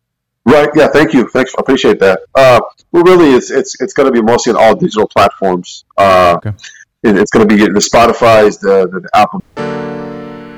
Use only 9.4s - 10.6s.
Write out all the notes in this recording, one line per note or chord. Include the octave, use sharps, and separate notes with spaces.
D3 F#3 A#3 D4 A4